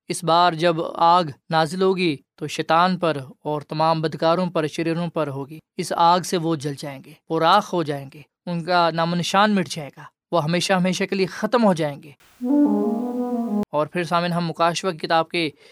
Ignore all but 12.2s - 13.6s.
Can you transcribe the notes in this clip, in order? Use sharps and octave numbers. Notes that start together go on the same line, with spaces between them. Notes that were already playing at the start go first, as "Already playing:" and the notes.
B3
D4
G#3
A#3
B3
B3
A#3
G#3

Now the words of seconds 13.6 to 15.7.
اور پھر سامن ہم مکاشوہ کتاب کے